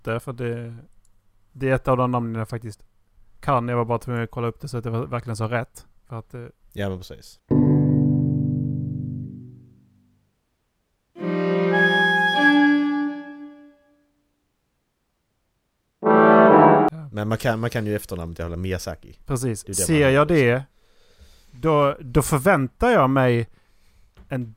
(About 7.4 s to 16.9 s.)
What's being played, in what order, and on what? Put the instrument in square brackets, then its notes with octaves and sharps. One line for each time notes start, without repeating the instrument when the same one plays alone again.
[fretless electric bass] G1 B2 D3
[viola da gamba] F3 G3 D#4
[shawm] G#5
[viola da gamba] D4
[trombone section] A2 E3 F#3 G3 A3
G2 D#3 E3 F#3 G#3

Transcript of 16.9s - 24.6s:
ja. Men man kan, man kan ju efternamnet jävla Miyazaki. Precis. Det det Ser jag det, då, då förväntar jag mig en